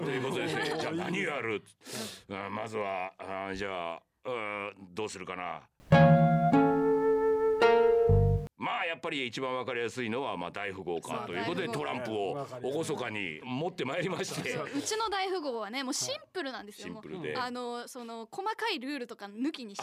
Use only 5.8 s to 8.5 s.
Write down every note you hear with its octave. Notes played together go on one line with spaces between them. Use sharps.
D#3 E3 A#3 C#5 F5 G#5
C#4 A4
A#4 F5 A#5
G1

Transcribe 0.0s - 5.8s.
ということでですね。じゃあ何やる？うんまずはあじゃあうんどうするかな？